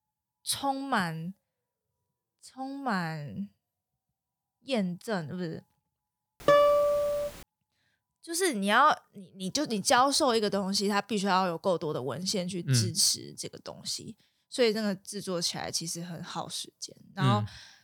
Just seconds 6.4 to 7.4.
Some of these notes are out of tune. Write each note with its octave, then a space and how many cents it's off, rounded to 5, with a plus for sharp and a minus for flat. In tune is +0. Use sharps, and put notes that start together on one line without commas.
D5 -15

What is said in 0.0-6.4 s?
充满充满验证，是不是？